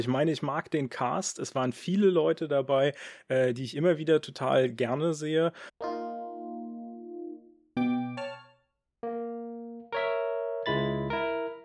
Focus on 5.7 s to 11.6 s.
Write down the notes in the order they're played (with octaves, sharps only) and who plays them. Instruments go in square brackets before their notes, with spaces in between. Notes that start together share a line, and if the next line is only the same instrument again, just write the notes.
[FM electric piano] A#3 D#4 F4
B2 G5 D6
C#5 A5 F6
[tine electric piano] A#3
A#4 C#5 E5
C#2 G#3 E4 B5 A6
E4 A#4